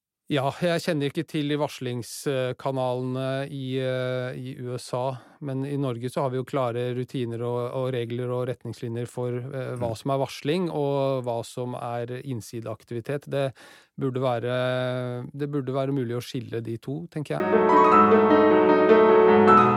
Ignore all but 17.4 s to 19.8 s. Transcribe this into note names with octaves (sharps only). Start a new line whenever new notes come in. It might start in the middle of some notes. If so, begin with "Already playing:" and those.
Already playing: G#2 F#3 D#4
A3
B5
D#4 C#6
D#6
G#2 E6
A3
D#4
F#3
D#4
A3
F#3
G#2
B2 E6
D#6